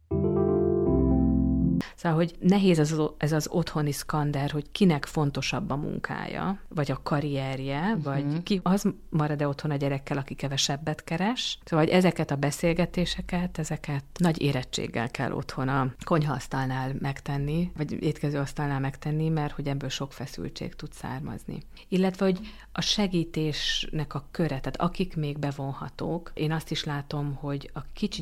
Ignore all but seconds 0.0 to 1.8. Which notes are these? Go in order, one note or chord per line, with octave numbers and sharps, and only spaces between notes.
F2 D3 G3 E4 G4
F4 A4
E4 G4
D4 F4
C2 C3 F3 C4 E4
C4 E4
A3 C4
D3 F3